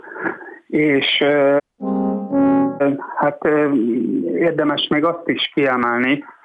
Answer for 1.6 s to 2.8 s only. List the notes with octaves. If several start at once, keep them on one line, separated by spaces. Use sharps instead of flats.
G3 G#3 A#3 C4
B2 E3 G3 A3 C#4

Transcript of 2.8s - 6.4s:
hát érdemes még azt is kiemelni,